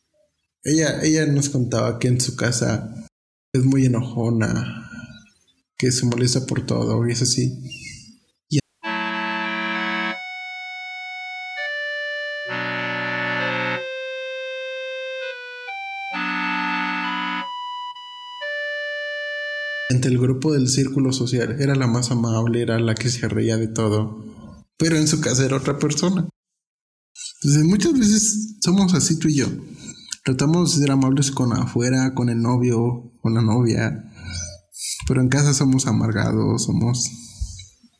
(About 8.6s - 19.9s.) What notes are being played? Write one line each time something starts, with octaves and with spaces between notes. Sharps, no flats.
F#3 A3 E4 A5
A5
G5
F#5
D5
B2 F#3 B3 D4
C5
B4
G5
F#3 B3 D4 A5
B5
B5
D5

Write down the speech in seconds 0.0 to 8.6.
ella, ella nos contaba que en su casa es muy enojona, que se molesta por todo y es así. Y